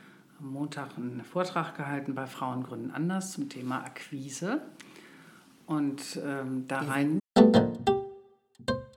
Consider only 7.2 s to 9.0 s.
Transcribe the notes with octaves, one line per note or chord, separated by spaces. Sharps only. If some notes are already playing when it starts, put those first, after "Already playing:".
G3 A3 B3 F#4 A4
D3 D#3 F3 A#3
G4
C5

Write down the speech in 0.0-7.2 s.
am Montag einen Vortrag gehalten bei Frauen gründen anders zum Thema Akquise. Und ähm, da rein.